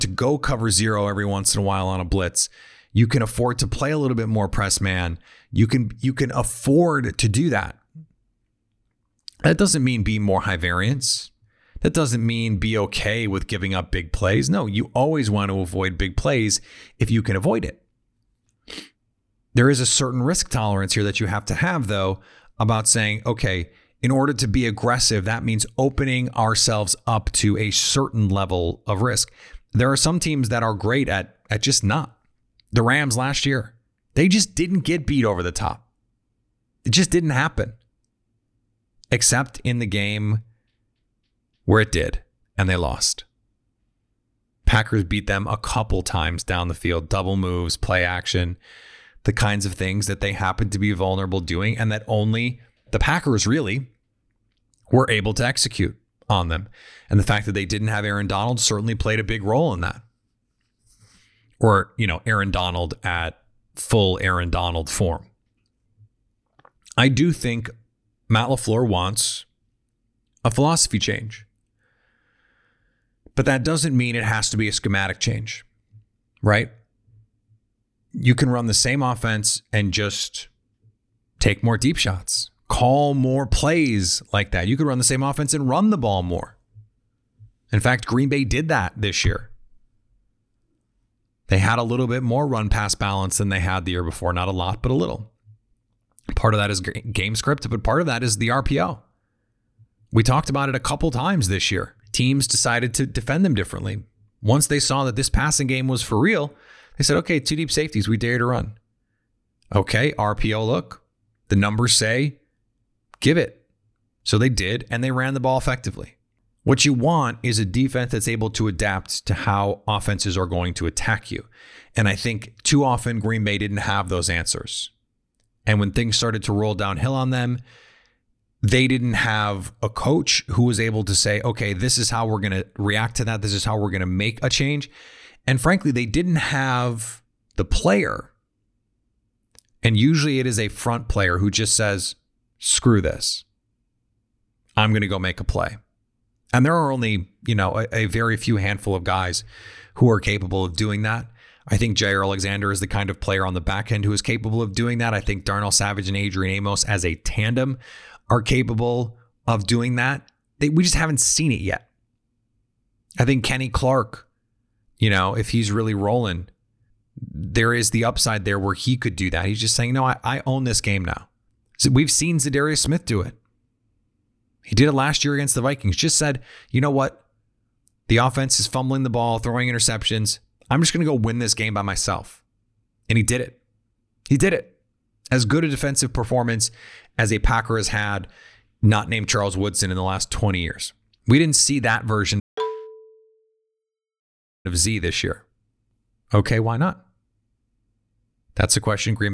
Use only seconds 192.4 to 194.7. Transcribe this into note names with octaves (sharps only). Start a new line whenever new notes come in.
A4 B5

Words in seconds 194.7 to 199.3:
of Z this year. Okay, why not? That's a question Green